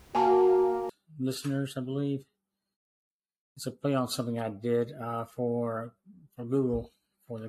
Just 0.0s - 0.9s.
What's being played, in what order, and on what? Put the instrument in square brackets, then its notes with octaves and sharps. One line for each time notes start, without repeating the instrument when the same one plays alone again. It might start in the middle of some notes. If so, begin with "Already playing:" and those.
[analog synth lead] A#3 [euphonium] F#4 [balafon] G#5 A5